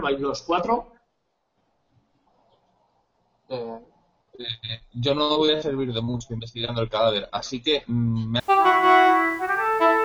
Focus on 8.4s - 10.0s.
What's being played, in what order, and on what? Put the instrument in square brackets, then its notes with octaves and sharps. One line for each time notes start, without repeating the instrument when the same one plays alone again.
[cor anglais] G4
[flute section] E4
[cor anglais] F#4
[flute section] E4 [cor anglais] F#4
[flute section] E4
F#4
G4
A4
[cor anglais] E4 [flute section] A4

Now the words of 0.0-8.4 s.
¿Vais los cuatro? Eh, Eh, yo no voy a servir de mucho investigando el cadáver, así que mm, me